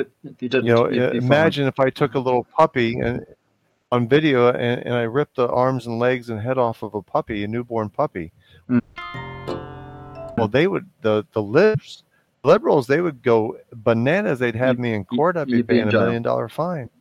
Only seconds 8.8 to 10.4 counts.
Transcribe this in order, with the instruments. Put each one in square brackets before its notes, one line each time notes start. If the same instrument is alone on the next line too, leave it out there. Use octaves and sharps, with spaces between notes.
[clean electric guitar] F4 [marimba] D#6 E6
[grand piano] F1 [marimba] A#5 A#6
[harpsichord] A#1 F2 D4 [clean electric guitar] D3
[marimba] E5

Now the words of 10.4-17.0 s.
Well, they would the the libs liberals they would go bananas. They'd have You- me in court. I'd be paying a million dollar fine.